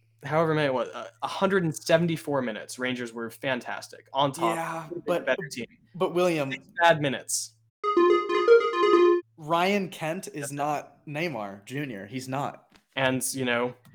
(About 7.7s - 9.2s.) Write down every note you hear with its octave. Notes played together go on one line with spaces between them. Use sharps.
G#4
F4
G#4
F4
G#4
A#4
G#4
F4
G#4
F4